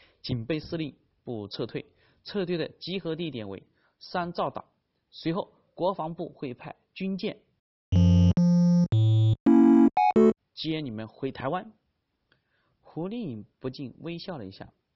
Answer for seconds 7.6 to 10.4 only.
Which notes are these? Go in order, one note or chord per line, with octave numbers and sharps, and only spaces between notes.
F#2 F3
F3
A2
A#3 C#4 E4
F#5 G#5
A3 F#4 A4